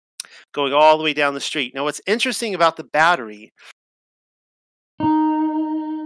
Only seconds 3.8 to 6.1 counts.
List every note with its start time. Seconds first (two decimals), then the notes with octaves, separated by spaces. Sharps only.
5.00 D#4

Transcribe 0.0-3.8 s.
going all the way down the street. Now, what's interesting about the battery